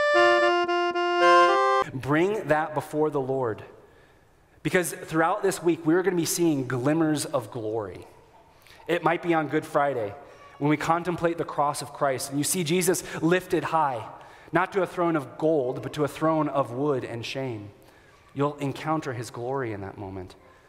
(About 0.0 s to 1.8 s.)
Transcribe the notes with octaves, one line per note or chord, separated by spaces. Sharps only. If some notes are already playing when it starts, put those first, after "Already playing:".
Already playing: D5
F4
F4
F4
F4
C5
G4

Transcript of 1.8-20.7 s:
Bring that before the Lord. Because throughout this week, we're going to be seeing glimmers of glory. It might be on Good Friday when we contemplate the cross of Christ and you see Jesus lifted high, not to a throne of gold, but to a throne of wood and shame. You'll encounter His glory in that moment.